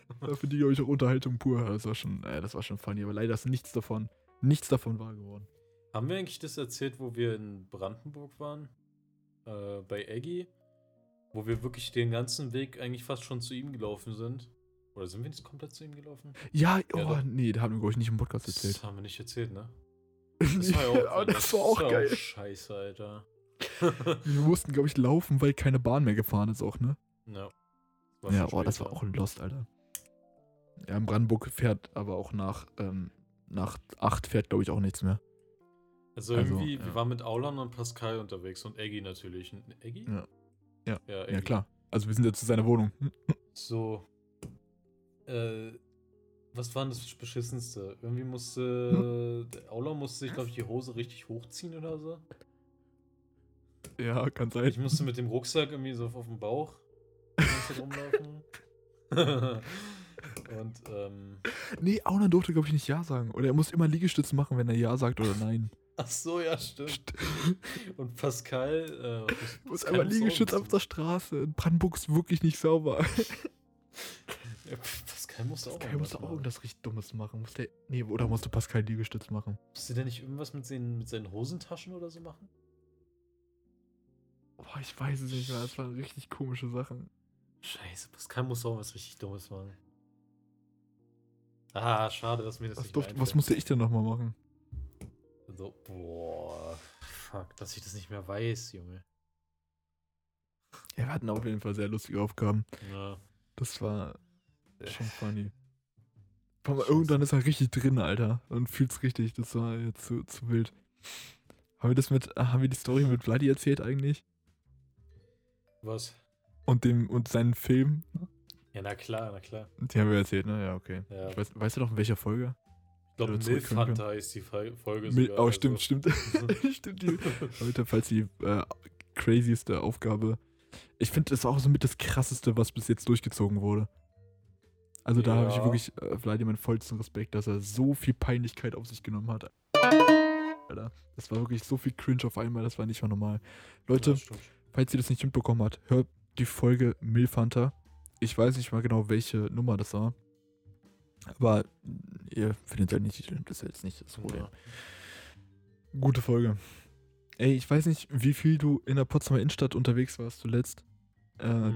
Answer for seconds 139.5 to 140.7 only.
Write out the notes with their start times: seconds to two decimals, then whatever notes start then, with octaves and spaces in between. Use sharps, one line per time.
139.74 D5
139.83 B3
139.91 D#4
140.00 B4
140.08 D#4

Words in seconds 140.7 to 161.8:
Alter. Das war wirklich so viel Cringe auf einmal, das war nicht mehr normal. Leute, Ja, falls ihr das nicht mitbekommen habt, hört die Folge Milfhunter. Ich weiß nicht mal genau, welche Nummer das war. Aber ihr findet ja nicht, die Titel, das ist jetzt nicht das Problem. Ja. Gute Folge. Ey, ich weiß nicht, wie viel du in der Potsdamer Innenstadt unterwegs warst zuletzt. Äh, Mhm.